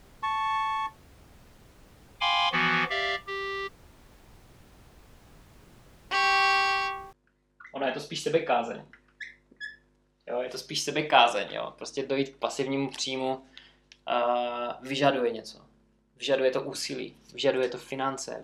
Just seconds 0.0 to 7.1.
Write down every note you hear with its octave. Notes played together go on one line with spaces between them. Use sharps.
A5 C#6
F5 G5 G#5 B5 C6 D6
E3 F3 B3 F#4
G4 D5 E5 F5
G4
G4 C#6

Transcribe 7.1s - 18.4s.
Ono je to spíš sebekázeň. Jo, je to spíš sebekázeň, jo. Prostě dojít k pasivnímu příjmu uh, vyžaduje něco. Vyžaduje to úsilí, vyžaduje to finance,